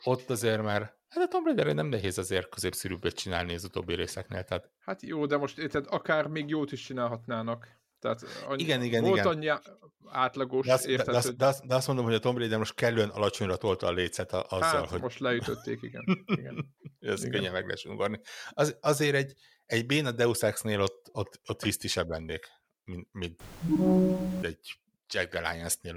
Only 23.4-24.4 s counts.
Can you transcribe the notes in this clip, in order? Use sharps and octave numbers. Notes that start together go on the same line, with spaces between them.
E3
D#4
F#3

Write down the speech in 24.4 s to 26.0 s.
egy Jack Lions-nél,